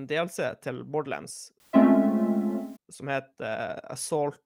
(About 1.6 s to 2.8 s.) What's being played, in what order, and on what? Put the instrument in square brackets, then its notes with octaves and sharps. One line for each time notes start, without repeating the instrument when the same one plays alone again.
[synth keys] G#3 A3 C4 C#4 F4 E5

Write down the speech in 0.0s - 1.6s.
DLC til Borderlands